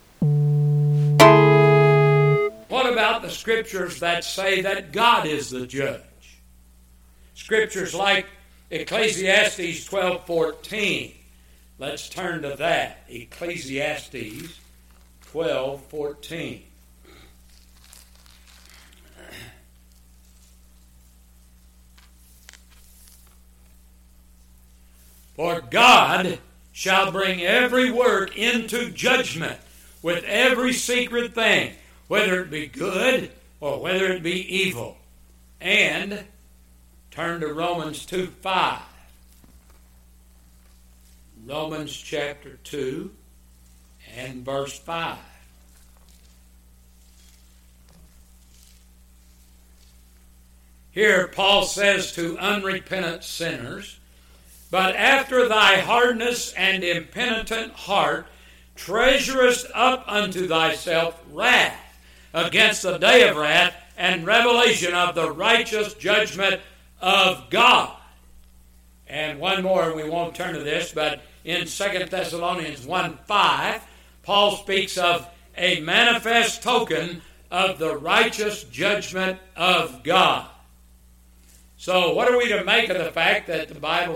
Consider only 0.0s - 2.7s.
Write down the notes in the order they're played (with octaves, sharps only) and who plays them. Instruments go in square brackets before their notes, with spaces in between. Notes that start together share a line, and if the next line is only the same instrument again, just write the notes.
[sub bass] D3
[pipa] A3 E4 C6 [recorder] G#4